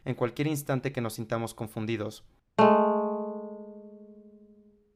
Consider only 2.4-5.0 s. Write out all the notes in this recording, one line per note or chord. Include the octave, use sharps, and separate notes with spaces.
G#3 A3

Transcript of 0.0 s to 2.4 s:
en cualquier instante que nos sintamos confundidos,